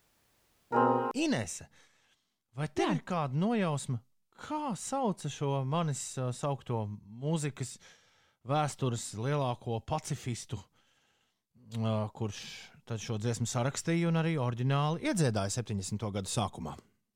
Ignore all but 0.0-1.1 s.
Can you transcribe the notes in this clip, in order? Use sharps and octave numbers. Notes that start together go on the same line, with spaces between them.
B2 C4 G#4 A#4